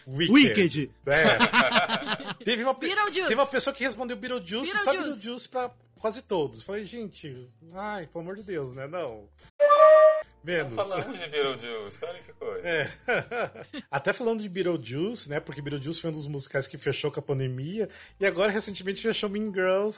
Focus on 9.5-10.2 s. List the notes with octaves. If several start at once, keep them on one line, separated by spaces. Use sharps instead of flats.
D5
D6
D#5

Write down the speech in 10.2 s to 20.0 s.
Menos. Não falamos de Beetlejuice, olha que coisa. É. Até falando de Beetlejuice, né? Porque Beetlejuice foi um dos musicais que fechou com a pandemia. E agora, recentemente, fechou Mean Girls.